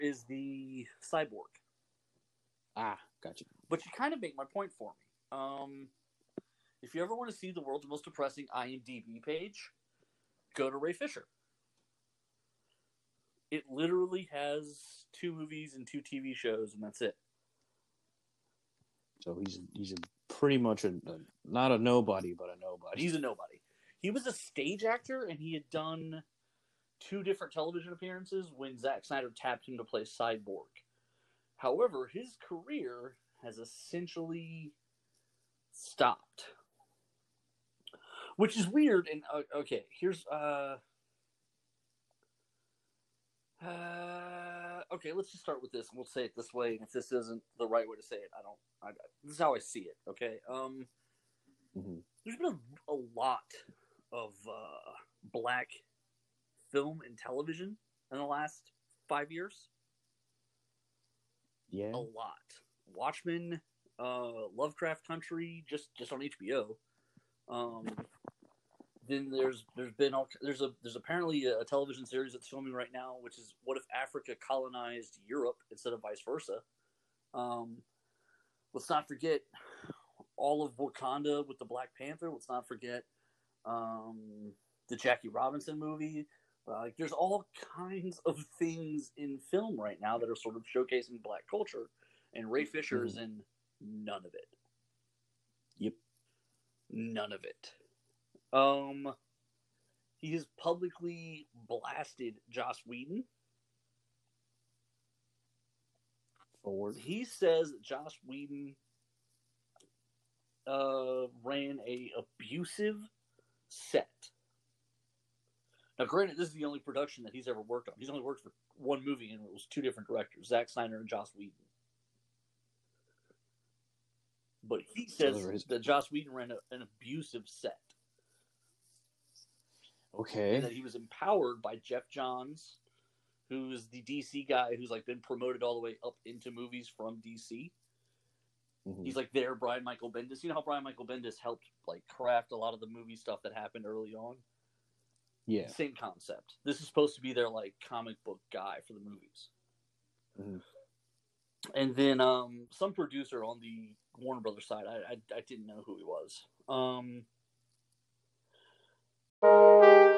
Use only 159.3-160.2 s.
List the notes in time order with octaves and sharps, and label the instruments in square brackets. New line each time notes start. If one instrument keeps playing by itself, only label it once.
[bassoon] G#3 [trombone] A#4
[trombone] G4